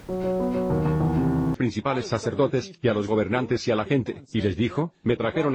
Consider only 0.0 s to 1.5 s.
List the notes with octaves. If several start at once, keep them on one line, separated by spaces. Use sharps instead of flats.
F#3
F#3
B3
F#3
D#2
D#2
E2
C3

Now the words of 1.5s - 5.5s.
principales sacerdotes, y a los gobernantes y a la gente, y les dijo, me trajeron